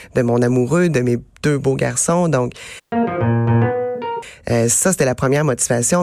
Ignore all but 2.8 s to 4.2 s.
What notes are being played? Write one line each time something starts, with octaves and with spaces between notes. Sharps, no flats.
A#3
F3
A#2
A#2
B3
A#4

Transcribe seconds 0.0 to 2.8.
de mon amoureux, de mes deux beaux garçons. Donc,